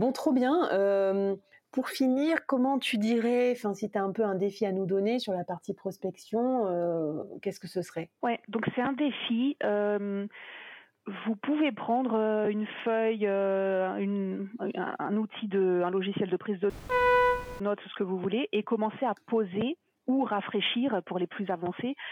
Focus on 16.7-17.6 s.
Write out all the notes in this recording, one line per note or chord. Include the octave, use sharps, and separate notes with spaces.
B4